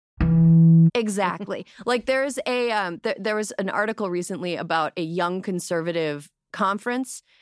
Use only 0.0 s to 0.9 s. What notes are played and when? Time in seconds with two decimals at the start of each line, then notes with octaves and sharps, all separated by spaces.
0.20 E3